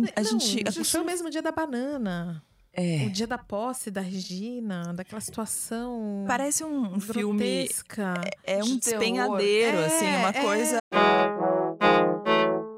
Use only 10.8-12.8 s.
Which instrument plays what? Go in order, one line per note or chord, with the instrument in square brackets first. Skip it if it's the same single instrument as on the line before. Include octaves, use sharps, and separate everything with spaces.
[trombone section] E3 F#3 [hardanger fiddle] G#3
[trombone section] E3 F#3
[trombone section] D#3 F3 [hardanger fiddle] G#3
[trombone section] E3 F#3 [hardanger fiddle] A3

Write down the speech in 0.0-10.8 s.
A Não, gente. a foi pessoa- o mesmo dia da banana. É. O dia da posse da Regina, daquela situação. Parece um, filme. É de um terror. despenhadeiro, assim, uma é, coisa.